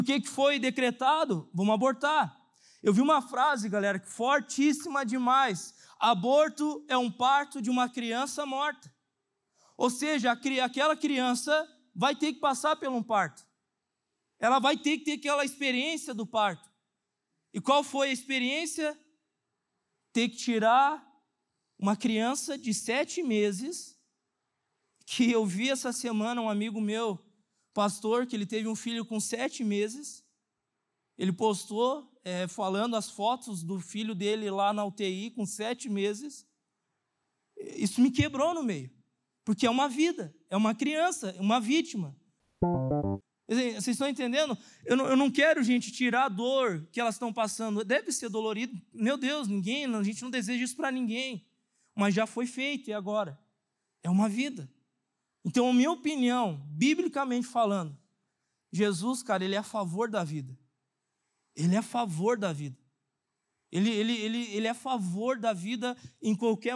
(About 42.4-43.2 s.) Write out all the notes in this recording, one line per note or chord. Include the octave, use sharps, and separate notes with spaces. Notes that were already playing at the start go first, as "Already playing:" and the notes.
F3
C3
D3
G2